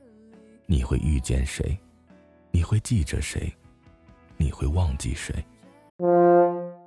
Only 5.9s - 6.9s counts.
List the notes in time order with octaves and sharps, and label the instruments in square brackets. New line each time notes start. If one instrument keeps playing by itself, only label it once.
[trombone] F3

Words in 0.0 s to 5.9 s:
你会遇见谁？会记着谁，你会忘记谁，